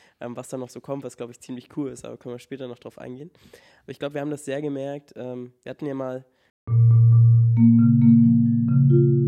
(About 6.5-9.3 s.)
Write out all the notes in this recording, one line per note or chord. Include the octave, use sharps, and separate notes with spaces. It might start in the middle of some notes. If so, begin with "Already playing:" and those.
A#2
A#2
A#2
A#2
A#3
C#3
A#3
F3
F3
C#3
F4